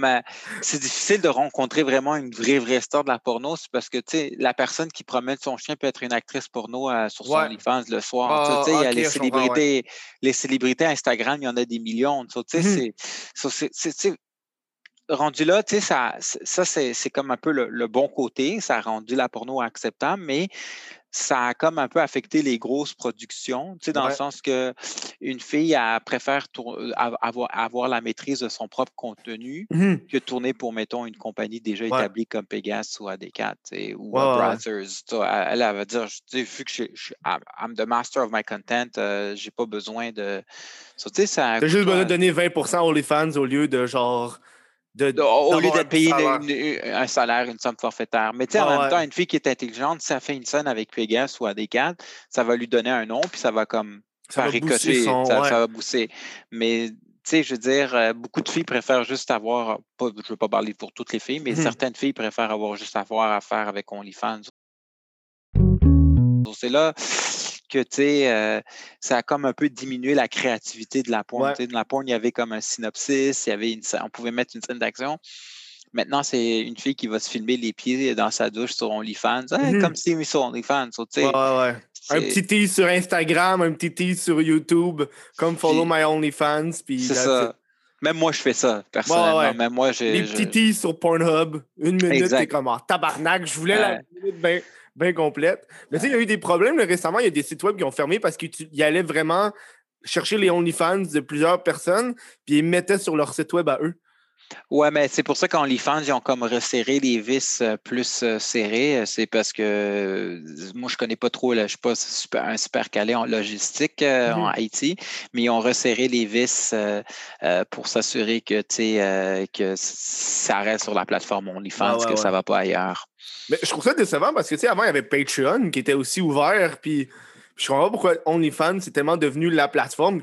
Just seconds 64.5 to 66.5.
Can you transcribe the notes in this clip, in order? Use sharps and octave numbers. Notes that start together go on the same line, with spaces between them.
G1 F#3
D#2 G#3 C#4
B2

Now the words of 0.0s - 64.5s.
Euh, c'est difficile de rencontrer vraiment une vraie, vraie star de la porno, c'est parce que, tu sais, la personne qui promène son chien peut être une actrice porno euh, sur son OnlyFans le soir. tu sais, il y a les célébrités, les célébrités Instagram, il y en a des millions. Tu sais, mhm. c'est rendu là, tu sais, ça, ça c'est comme un peu le, bon côté. Ça a rendu la porno acceptable, mais ça a comme un peu affecté les grosses productions, tu sais, dans le sens que une fille elle préfère avoir, avoir la maîtrise de son propre contenu mmh que tourner pour, mettons, une compagnie déjà établie comme Pegasus ou AD4 ou Brothers. Elle, elle, va dire, vu que je, suis I'm the master of my content, euh, j'ai pas besoin de. tu sais, ça. T'as juste besoin de donner 20% aux fans au lieu de genre au lieu d'être payé un salaire, une somme forfaitaire. Mais tu sais, en même temps, une fille qui est intelligente, si elle fait une scène avec Pegas ou AD4, ça va lui donner un nom, puis ça va comme ça faire ricocher, ça, va bousser. Mais tu sais, je veux dire, euh, beaucoup de filles préfèrent juste avoir, pas, je ne veux pas parler pour toutes les filles, mais mhm. certaines filles préfèrent avoir juste avoir affaire avec OnlyFans.